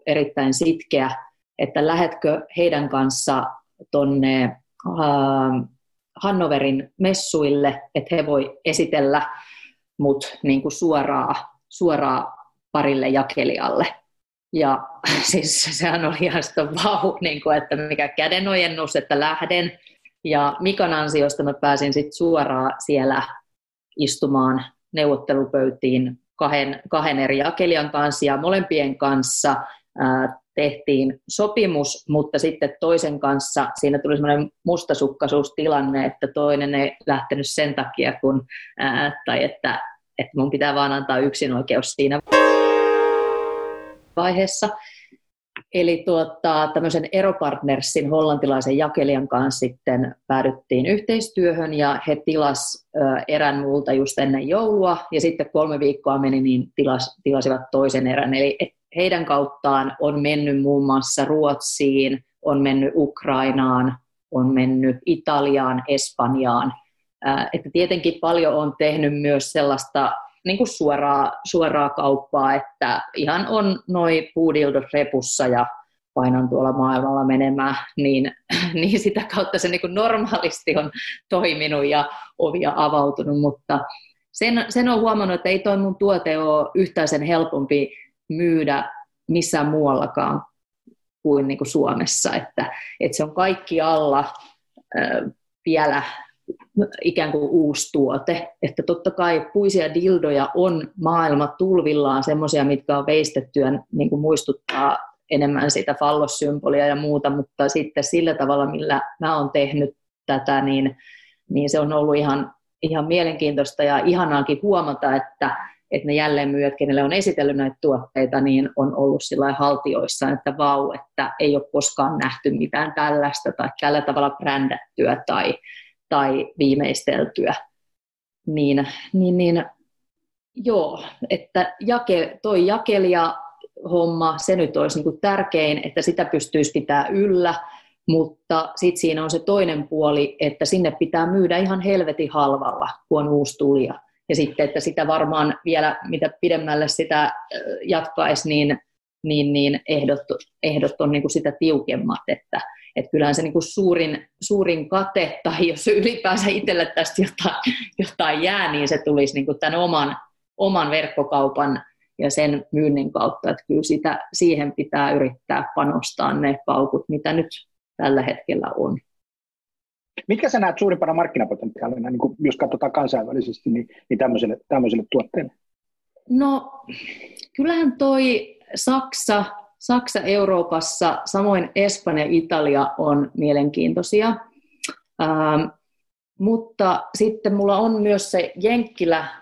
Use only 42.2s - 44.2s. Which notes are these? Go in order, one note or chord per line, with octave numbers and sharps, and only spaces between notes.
D#4 G#4 A#4 C5 C#5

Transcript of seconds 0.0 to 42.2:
erittäin sitkeä että lähetkö heidän kanssa tuonne äh, Hannoverin messuille, että he voi esitellä mut niin kuin suoraan, suoraan parille jakelijalle. Ja siis sehän oli ihan sitä vau, niin kuin, että mikä kädenojennus, että lähden. Ja Mikan ansiosta mä pääsin sitten suoraan siellä istumaan neuvottelupöytiin kahden, kahden eri jakelijan kanssa ja molempien kanssa tehtiin sopimus, mutta sitten toisen kanssa siinä tuli semmoinen mustasukkaisuustilanne, että toinen ei lähtenyt sen takia, kun, ää, tai että, että mun pitää vaan antaa yksinoikeus siinä